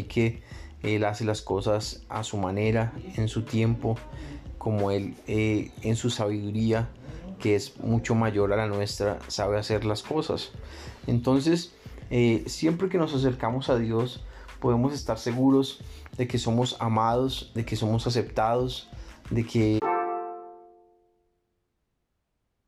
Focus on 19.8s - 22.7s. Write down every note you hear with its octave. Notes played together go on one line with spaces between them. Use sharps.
F4 G4 A4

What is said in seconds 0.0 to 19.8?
que Él hace las cosas a su manera, en su tiempo, como Él eh, en su sabiduría, que es mucho mayor a la nuestra, sabe hacer las cosas. Entonces, eh, siempre que nos acercamos a Dios, podemos estar seguros de que somos amados, de que somos aceptados, de que,